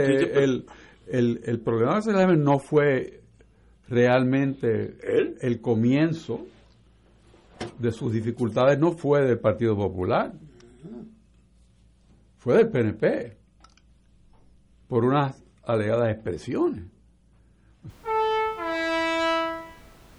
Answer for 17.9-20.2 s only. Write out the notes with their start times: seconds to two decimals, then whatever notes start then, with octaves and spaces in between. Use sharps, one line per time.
18.06 A4
18.59 E4